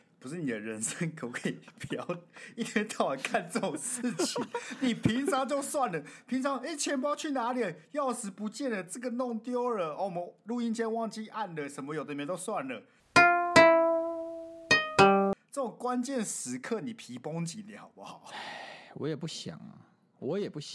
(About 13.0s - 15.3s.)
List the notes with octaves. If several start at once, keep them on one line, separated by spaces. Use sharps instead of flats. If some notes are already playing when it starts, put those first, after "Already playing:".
F4
E4
D#5
G3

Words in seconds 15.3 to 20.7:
这种关键时刻你皮绷紧点好不好？唉，我也不想啊，我也不想。